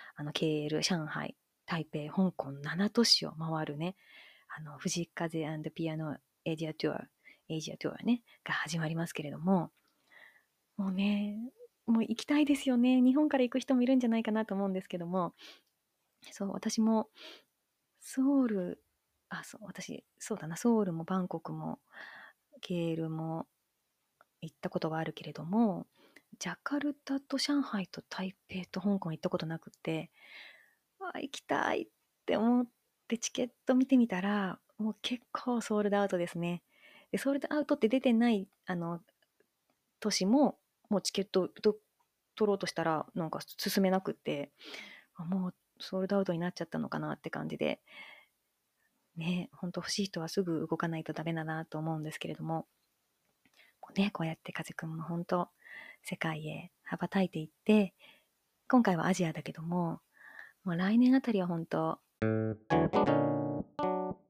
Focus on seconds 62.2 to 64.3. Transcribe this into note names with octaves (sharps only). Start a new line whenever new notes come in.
A2
E2 D3 E3 F#3 C#5 G#5
F#3 G#3 B3 D4
A#2 D3 C#4 D#4
F#3 D4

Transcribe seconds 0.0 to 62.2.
あの、ケール、上海、台北、香港、7都市を回るね、あの、藤風ピアノエジアツア、エイジアツアね、が始まりますけれども、もうね、もう行きたいですよね。日本から行く人もいるんじゃないかなと思うんですけども、そう、私も、ソウル、あ、そう、私、そうだな、ソウルもバンコクも、ケールも、行ったことはあるけれども、ジャカルタと上海と台北と香港行ったことなくて、あ、行きたいって思ってチケット見てみたら、もう結構ソールドアウトですね。で、ソールドアウトって出てない、あの、都市も、もうチケット取ろうとしたら、なんか進めなくって、もうソールドアウトになっちゃったのかなって感じで、ね、ほんと欲しい人はすぐ動かないとダメだなと思うんですけれども、ね、こうやって風くんも本当世界へ羽ばたいていって、今回はアジアだけども、もう来年あたりは本当